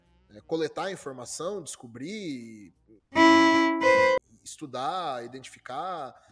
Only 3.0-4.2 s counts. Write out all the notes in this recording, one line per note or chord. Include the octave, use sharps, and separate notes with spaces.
C#4 E4
B4 C5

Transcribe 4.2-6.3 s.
estudar, identificar,